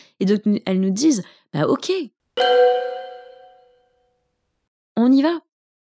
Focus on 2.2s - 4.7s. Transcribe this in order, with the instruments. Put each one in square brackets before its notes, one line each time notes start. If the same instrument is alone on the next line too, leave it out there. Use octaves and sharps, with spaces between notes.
[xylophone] B4 C5 F#5 G6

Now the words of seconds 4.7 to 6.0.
on y va,